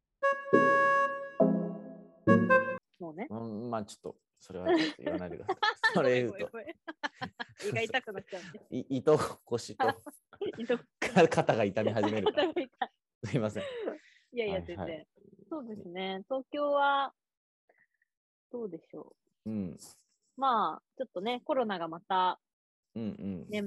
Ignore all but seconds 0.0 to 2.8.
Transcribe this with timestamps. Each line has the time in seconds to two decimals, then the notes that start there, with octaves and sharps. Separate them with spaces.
0.23 C#5
0.53 C3 E3 A3 C#5
1.40 F3 G#3 C4 E4
2.27 A2 F#3 A#3 C#5
2.50 C5